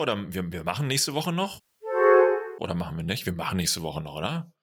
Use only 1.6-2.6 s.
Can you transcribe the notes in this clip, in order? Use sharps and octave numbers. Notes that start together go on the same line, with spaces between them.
F#4 G#4 A4 C5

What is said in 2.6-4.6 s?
Oder machen wir nicht? Wir machen nächste Woche noch, oder?